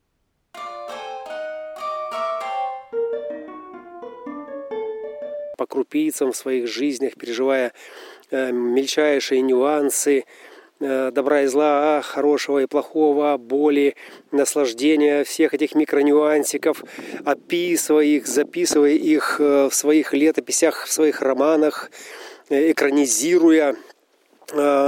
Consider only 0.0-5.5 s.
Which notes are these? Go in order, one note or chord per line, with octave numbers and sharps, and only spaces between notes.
F4 D5
A4 C5 G5 G#5
D#4 F#5
F#4 D#5 D6
A#4 E5 C#6 D6
C5 C#5 G5 A5
A#4
D5
D#4
F#4
F4
B4
D4
C#5
A4
D5
D5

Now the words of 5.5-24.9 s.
по крупицам в своих жизнях, переживая э, мельчайшие нюансы э, добра и зла, хорошего и плохого, боли, наслаждения, всех этих микронюансиков, описывая их, записывая их в своих летописях, в своих романах, экранизируя,